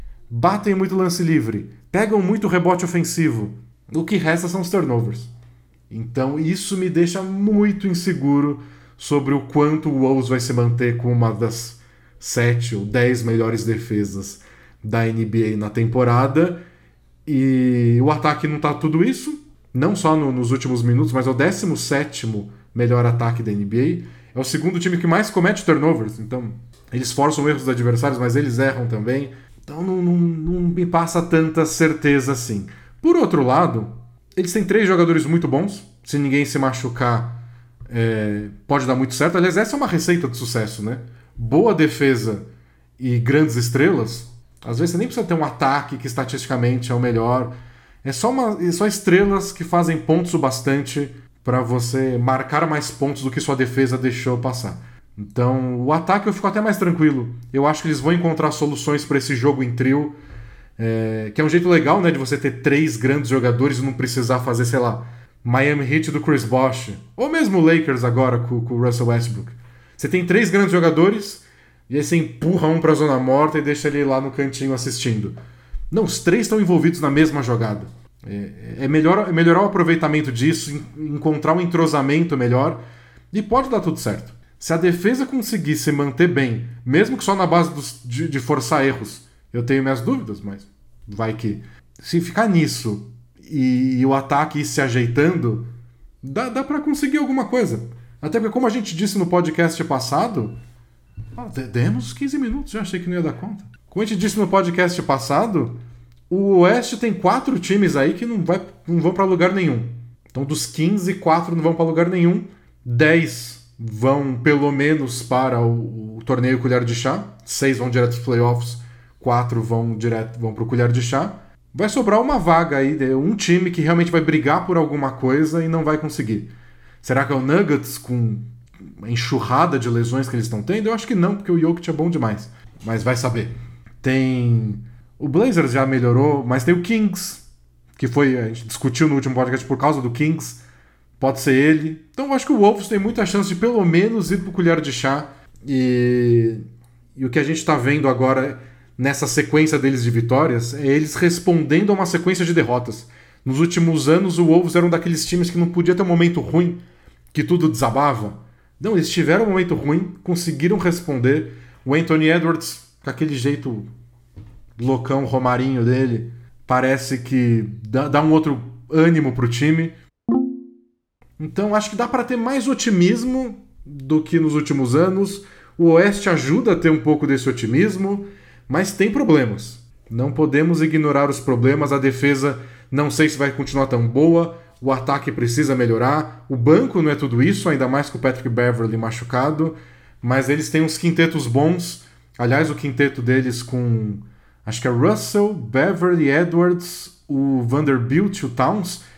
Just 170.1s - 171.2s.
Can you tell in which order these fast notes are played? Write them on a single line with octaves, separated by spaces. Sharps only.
A#3 F4 C4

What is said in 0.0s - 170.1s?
batem muito lance livre, pegam muito rebote ofensivo. O que resta são os turnovers. Então isso me deixa muito inseguro sobre o quanto o Wolves vai se manter com uma das sete ou dez melhores defesas da NBA na temporada e o ataque não tá tudo isso, não só no, nos últimos minutos, mas é o 17 melhor ataque da NBA. É o segundo time que mais comete turnovers, então eles forçam erros dos adversários, mas eles erram também. Então não, não, não me passa tanta certeza assim. Por outro lado, eles têm três jogadores muito bons. Se ninguém se machucar, é, pode dar muito certo. Aliás, essa é uma receita de sucesso, né? Boa defesa e grandes estrelas às vezes você nem precisa ter um ataque que estatisticamente é o melhor. É só, uma, é só estrelas que fazem pontos o bastante para você marcar mais pontos do que sua defesa deixou passar. Então, o ataque eu fico até mais tranquilo. Eu acho que eles vão encontrar soluções para esse jogo em trio. É, que é um jeito legal, né, de você ter três grandes jogadores e não precisar fazer, sei lá, Miami Heat do Chris Bosh, ou mesmo Lakers agora com o Russell Westbrook. Você tem três grandes jogadores e aí você empurra um para a zona morta e deixa ele lá no cantinho assistindo. Não, os três estão envolvidos na mesma jogada. É, é, melhor, é melhorar o aproveitamento disso, encontrar um entrosamento melhor e pode dar tudo certo. Se a defesa conseguir se manter bem, mesmo que só na base dos, de, de forçar erros, eu tenho minhas dúvidas, mas vai que. Se ficar nisso e, e o ataque ir se ajeitando, dá, dá para conseguir alguma coisa. Até porque, como a gente disse no podcast passado, ah, demos 15 minutos, já achei que não ia dar conta. Como a gente disse no podcast passado, o Oeste tem quatro times aí que não, vai, não vão para lugar nenhum. Então, dos 15, quatro não vão para lugar nenhum. 10 vão pelo menos para o, o torneio Colher de Chá. 6 vão direto para os playoffs, 4 vão direto vão para o Colher de Chá. Vai sobrar uma vaga aí, um time que realmente vai brigar por alguma coisa e não vai conseguir. Será que é o Nuggets com enxurrada de lesões que eles estão tendo? Eu acho que não, porque o Jokic é bom demais. Mas vai saber. Tem o Blazers já melhorou, mas tem o Kings, que foi. A gente discutiu no último podcast por causa do Kings. Pode ser ele. Então eu acho que o Wolves tem muita chance de pelo menos ir pro colher de chá. E, e o que a gente está vendo agora nessa sequência deles de vitórias é eles respondendo a uma sequência de derrotas. Nos últimos anos, o Wolves era um daqueles times que não podia ter um momento ruim, que tudo desabava. Não, eles tiveram um momento ruim, conseguiram responder. O Anthony Edwards, com aquele jeito loucão Romarinho dele, parece que dá, dá um outro ânimo pro time.